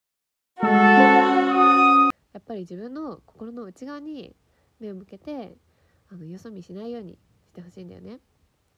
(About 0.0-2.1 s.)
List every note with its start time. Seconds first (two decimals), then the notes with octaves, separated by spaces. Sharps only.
0.63 G#3 F#4 A4 E6
0.97 C#4 C5
1.51 D#6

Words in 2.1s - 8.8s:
やっぱり自分の心の内側に目を向けてあのよそ見しないようにしてほしいんだよね。